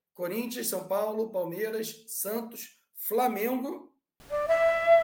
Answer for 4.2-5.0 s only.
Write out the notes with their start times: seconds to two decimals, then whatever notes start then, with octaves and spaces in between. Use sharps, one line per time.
4.30 D5
4.47 E5